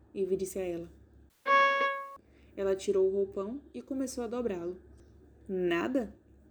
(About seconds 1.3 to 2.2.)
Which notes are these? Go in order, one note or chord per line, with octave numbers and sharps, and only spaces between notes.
C#5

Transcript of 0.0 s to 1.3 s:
Ivy disse a ela.